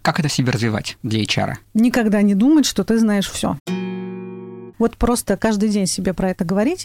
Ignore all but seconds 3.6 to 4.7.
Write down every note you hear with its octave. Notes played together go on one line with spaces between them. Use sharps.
A#2 F#3